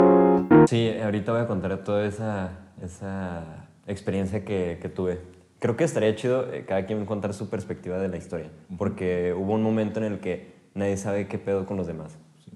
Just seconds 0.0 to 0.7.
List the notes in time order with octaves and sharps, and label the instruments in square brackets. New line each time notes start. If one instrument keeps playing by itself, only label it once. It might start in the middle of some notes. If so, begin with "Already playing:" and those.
Already playing: [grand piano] F#3 C#4 F4 G#4 C5
D#3 A#3 F4 A#4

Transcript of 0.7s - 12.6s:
Sí, ahorita voy a contar toda esa, esa experiencia que, que tuve. Creo que estaría chido eh, cada quien contar su perspectiva de la historia, porque hubo un momento en el que nadie sabe qué pedo con los demás.